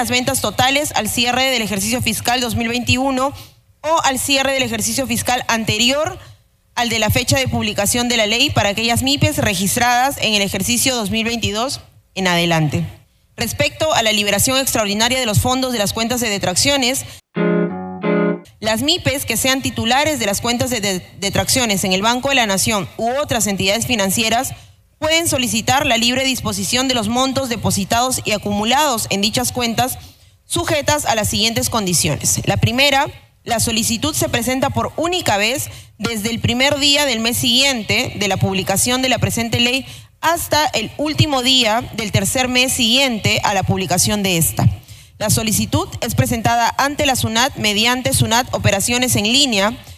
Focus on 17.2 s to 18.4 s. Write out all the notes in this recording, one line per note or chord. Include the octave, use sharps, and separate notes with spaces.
F3 G#3 D4
F#2
F3 G#3 D4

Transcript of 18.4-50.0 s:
las MIPES que sean titulares de las cuentas de detracciones en el Banco de la Nación u otras entidades financieras pueden solicitar la libre disposición de los montos depositados y acumulados en dichas cuentas sujetas a las siguientes condiciones. La primera, la solicitud se presenta por única vez desde el primer día del mes siguiente de la publicación de la presente ley hasta el último día del tercer mes siguiente a la publicación de esta. La solicitud es presentada ante la SUNAT mediante SUNAT Operaciones en línea.